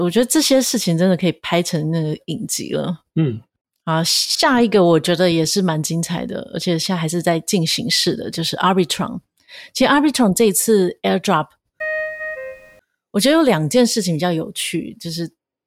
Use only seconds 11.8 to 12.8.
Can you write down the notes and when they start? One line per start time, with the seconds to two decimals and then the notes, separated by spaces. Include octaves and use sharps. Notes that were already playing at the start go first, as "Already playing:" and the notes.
Already playing: D#5
12.19 D#5
12.36 C5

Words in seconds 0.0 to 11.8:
我觉得这些事情真的可以拍成那个影集了。嗯，啊，下一个我觉得也是蛮精彩的，而且现在还是在进行式的，就是 Arbitron。其实 Arbitron 这一次 Airdrop。